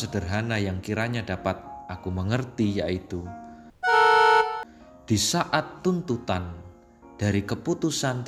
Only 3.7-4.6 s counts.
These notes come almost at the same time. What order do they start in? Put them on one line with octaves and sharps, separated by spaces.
F#5 A#4 A4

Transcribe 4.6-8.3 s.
di saat tuntutan dari keputusan